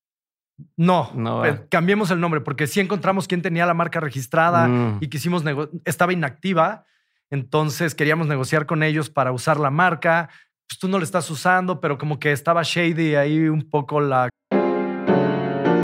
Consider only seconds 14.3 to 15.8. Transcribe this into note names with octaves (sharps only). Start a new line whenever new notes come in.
G3 C4 F4 G#4
C#3 F#3 A3 D4 F#4
F3 A#3 D4 F#4